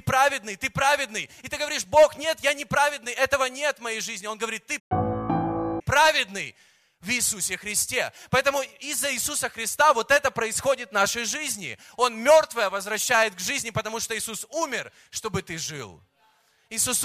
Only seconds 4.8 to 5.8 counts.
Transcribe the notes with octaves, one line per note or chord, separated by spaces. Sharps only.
A1 F#5
E3 G5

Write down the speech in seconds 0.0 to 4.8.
праведный, ты праведный. И ты говоришь, Бог, нет, я не праведный, этого нет в моей жизни. Он говорит, ты